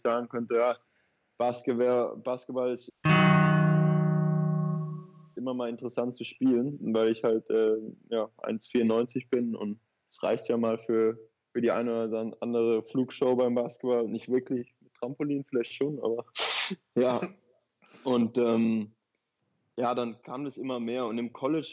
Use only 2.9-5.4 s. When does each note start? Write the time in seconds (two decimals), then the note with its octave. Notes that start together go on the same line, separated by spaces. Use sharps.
3.05 D#3 F#3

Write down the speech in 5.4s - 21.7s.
immer mal interessant zu spielen, weil ich halt äh, ja, 1,94 bin und es reicht ja mal für, für die eine oder andere Flugshow beim Basketball. Nicht wirklich Trampolin, vielleicht schon, aber ja. Und ähm, ja, dann kam das immer mehr. Und im College